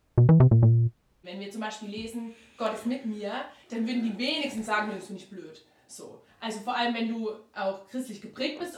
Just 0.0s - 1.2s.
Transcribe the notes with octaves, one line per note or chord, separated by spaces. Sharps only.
B2
E3
C3
A#2
A#2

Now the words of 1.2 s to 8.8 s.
Wenn wir zum Beispiel lesen, Gott ist mit mir, dann würden die wenigsten sagen, das finde ich blöd. So. Also vor allem, wenn du auch christlich geprägt bist